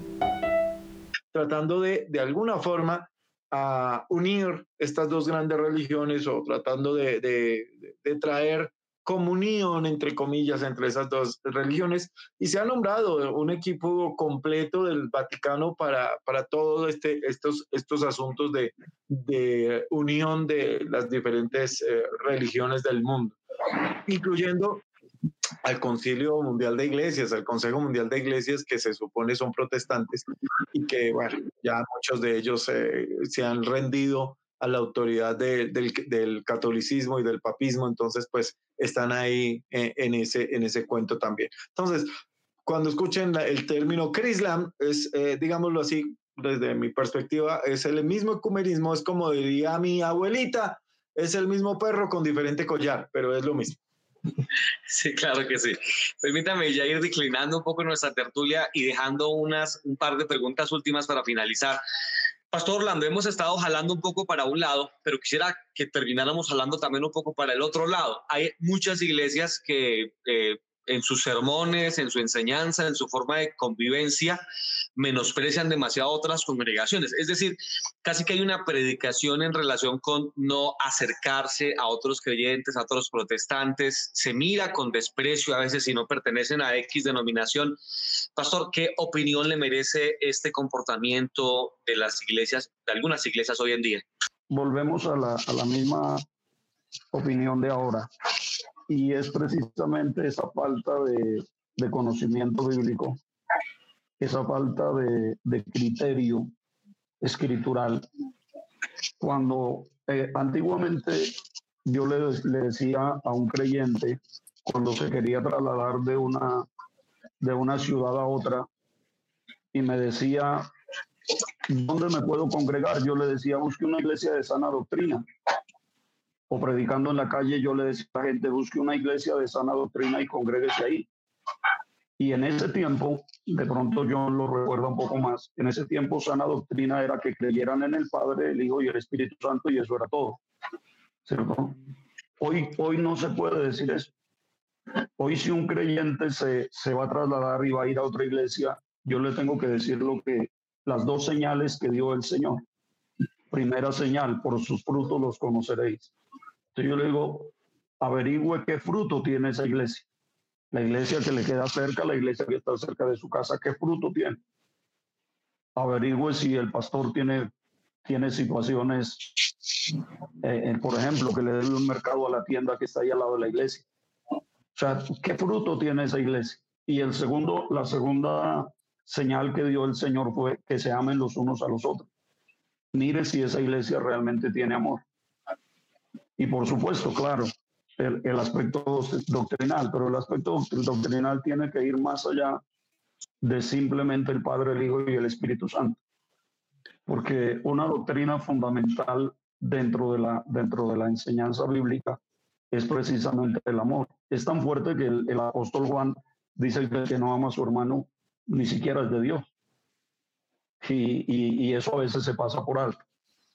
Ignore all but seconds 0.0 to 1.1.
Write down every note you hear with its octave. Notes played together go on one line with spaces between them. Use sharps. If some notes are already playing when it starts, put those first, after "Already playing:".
Already playing: E3 G3
F#5
E5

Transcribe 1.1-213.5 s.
tratando de, de alguna forma, a unir estas dos grandes religiones o tratando de, de traer comunión, entre comillas, entre esas dos religiones, y se ha nombrado un equipo completo del Vaticano para, para todos este, estos, estos asuntos de, de unión de las diferentes eh, religiones del mundo, incluyendo al Concilio Mundial de Iglesias, al Consejo Mundial de Iglesias, que se supone son protestantes y que, bueno, ya muchos de ellos eh, se han rendido a la autoridad del, del, catolicismo y del papismo, entonces pues están ahí en, ese, en ese cuento también. Entonces, cuando escuchen el término Crislam, es, eh, digámoslo así, desde mi perspectiva, es el mismo ecumenismo, es como diría mi abuelita, es el mismo perro con diferente collar, pero es lo mismo. Sí, claro que sí. Permítame ya ir declinando un poco nuestra tertulia y dejando unas, un par de preguntas últimas para finalizar. Pastor Orlando, hemos estado jalando un poco para un lado, pero quisiera que termináramos jalando también un poco para el otro lado. Hay muchas iglesias que eh, en sus sermones, en su enseñanza, en su forma de convivencia, menosprecian demasiado otras congregaciones. Es decir, casi que hay una predicación en relación con no acercarse a otros creyentes, a otros protestantes. Se mira con desprecio a veces si no pertenecen a X denominación. Pastor, ¿qué opinión le merece este comportamiento de las iglesias, de algunas iglesias hoy en día? Volvemos a la, a la misma opinión de ahora y es precisamente esa falta de, conocimiento bíblico, esa falta de, criterio escritural. Cuando eh, antiguamente yo le, le, decía a un creyente, cuando se quería trasladar de una, de una ciudad a otra, y me decía, ¿dónde me puedo congregar? Yo le decía, busque una iglesia de sana doctrina o predicando en la calle, yo le decía a la gente, busque una iglesia de sana doctrina y congréguese ahí. Y en ese tiempo, de pronto yo lo recuerdo un poco más, en ese tiempo sana doctrina era que creyeran en el Padre, el Hijo y el Espíritu Santo y eso era todo. ¿Cierto? Hoy, hoy no se puede decir eso. Hoy si un creyente se, se va a trasladar y va a ir a otra iglesia, yo le tengo que decir lo que las dos señales que dio el Señor. Primera señal, por sus frutos los conoceréis. Entonces yo le digo, averigüe qué fruto tiene esa iglesia. La iglesia que le queda cerca, la iglesia que está cerca de su casa, ¿qué fruto tiene? Averigüe si el pastor tiene, tiene situaciones, eh, eh, por ejemplo, que le dé un mercado a la tienda que está ahí al lado de la iglesia. O sea, ¿qué fruto tiene esa iglesia? Y el segundo, la segunda señal que dio el Señor fue que se amen los unos a los otros. Mire si esa iglesia realmente tiene amor. Y por supuesto, claro, el, el, aspecto doctrinal, pero el aspecto doctrinal tiene que ir más allá de simplemente el Padre, el Hijo y el Espíritu Santo. Porque una doctrina fundamental dentro de la, dentro de la enseñanza bíblica es precisamente el amor. Es tan fuerte que el, el apóstol Juan dice que el que no ama a su hermano ni siquiera es de Dios. Y, y, y eso a veces se pasa por alto.